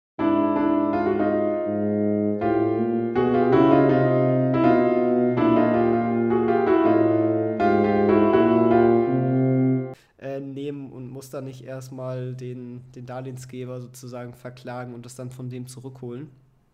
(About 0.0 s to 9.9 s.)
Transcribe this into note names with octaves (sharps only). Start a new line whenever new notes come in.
G#2 D4 E4
D4 E4
F4
F#4
D#4 F4
G#2
A2 F4 G4
A#2
B2 F#4 G#4
F4 G4
C#3 E4 F#4
D#4 F4
C3 D#4 F4
E4
B2 D#4 F4
A#2 D4 E4
D#4 F4
F4 G4
F4 G4
F#4 G#4
F4 G4
E4 F#4
A2 D#4 F4
G#2 F4 G4
F4 G4
E4 F#4
A#2 E4 F#4
F4 G4
C3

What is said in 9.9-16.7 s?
äh, nehmen und muss dann nicht erstmal den, den Darlehensgeber sozusagen verklagen und das dann von dem zurückholen.